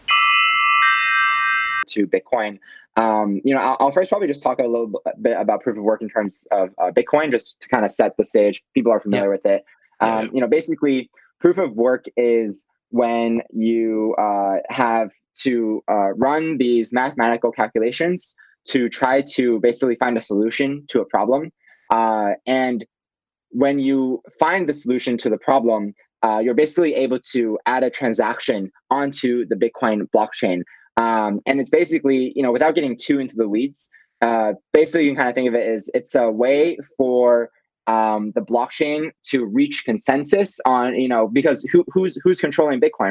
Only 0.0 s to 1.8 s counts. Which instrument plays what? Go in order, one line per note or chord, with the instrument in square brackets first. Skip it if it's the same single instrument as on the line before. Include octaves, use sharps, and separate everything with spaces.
[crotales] D6 E6 B6 C7 D#7 F#7
G6 A#6 C7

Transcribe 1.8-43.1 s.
to Bitcoin. Um, you know, I'll, I'll, first probably just talk a little bit about proof of work in terms of uh, Bitcoin, just to kind of set the stage. People are familiar yeah. with it. Um. You know, basically, proof of work is when you uh, have to uh, run these mathematical calculations to try to basically find a solution to a problem. Uh, and when you find the solution to the problem, uh, you're basically able to add a transaction onto the Bitcoin blockchain. Um, and it's basically, you know, without getting too into the weeds, uh, basically you can kind of think of it as it's a way for um, the blockchain to reach consensus on, you know, because who, who's who's controlling Bitcoin,